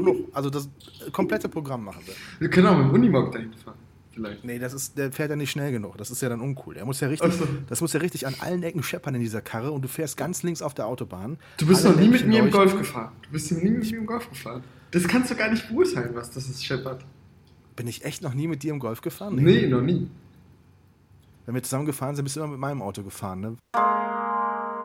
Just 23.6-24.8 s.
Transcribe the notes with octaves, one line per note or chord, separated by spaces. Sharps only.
G#3 A#3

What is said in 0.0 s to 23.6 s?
auch noch, also das komplette Programm machen wir. Wir können auch mit dem Unimog dahin fahren. Vielleicht. Nee, das ist, der fährt ja nicht schnell genug. Das ist ja dann uncool. Der muss ja richtig, Ach so. das muss ja richtig an allen Ecken scheppern in dieser Karre und du fährst ganz links auf der Autobahn. Du bist Alle noch nie mit mir im. Golf gefahren. Du bist noch nie mit mir im Golf gefahren. Das kannst du gar nicht beurteilen, was das ist, Shepard. Bin ich echt noch nie mit dir im Golf gefahren? Nee, noch nie. Wenn wir zusammen gefahren sind, bist du immer mit meinem Auto gefahren, ne?